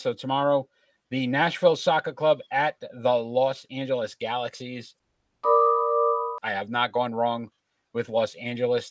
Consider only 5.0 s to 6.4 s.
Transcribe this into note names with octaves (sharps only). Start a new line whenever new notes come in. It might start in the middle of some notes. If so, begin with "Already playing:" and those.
A#4 D5 B5 D6 D#6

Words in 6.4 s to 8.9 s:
I have not gone wrong with Los Angeles.